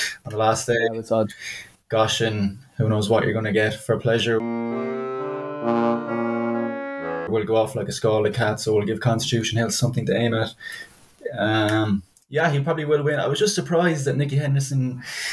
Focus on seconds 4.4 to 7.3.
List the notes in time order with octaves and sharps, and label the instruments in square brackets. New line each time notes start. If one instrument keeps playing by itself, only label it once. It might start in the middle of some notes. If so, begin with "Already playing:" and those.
Already playing: [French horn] A#2 [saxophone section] A#3
[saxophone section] C3
D3
[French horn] A#2 [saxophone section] A#3
[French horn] A#2 [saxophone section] C#4
[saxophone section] C#4
E2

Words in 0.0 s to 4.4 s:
on the last day. Yeah, odd. Gosh, and who knows what you're going to get for pleasure?